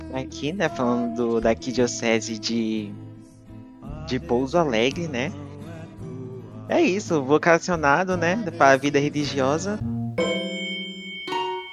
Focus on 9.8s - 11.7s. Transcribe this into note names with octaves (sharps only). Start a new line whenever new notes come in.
A#2
F#3 G3 E4 C5 C#7 G7
F#4 A#5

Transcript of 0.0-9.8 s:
aqui, né, falando do, da Arquidiocese de, de Pouso Alegre, né? É isso, vocacionado, né, para a vida religiosa.